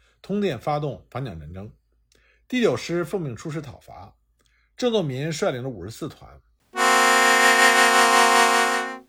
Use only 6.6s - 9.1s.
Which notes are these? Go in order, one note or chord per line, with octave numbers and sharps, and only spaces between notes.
A#3 C4 F#4